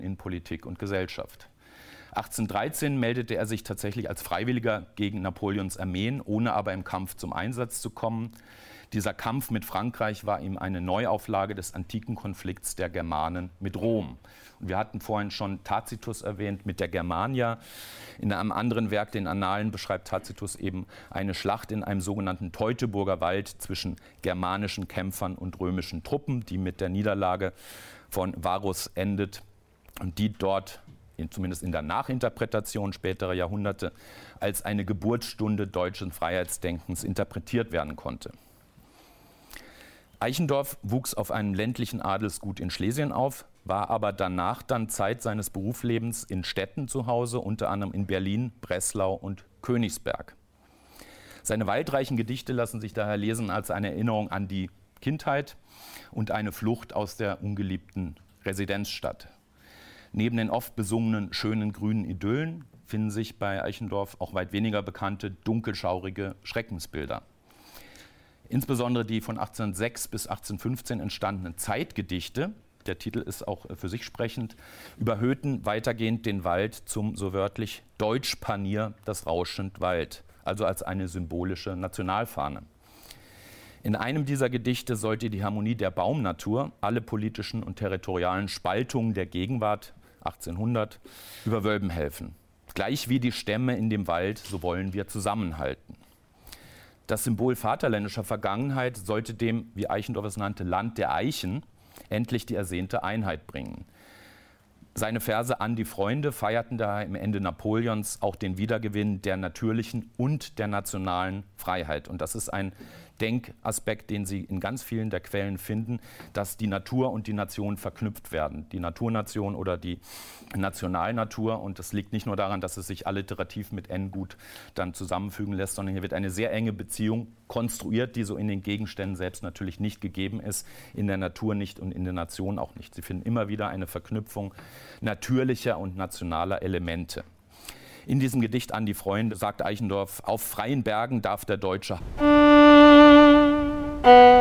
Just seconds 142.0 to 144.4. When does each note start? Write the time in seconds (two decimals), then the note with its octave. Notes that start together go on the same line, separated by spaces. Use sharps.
142.20 D4
144.05 B3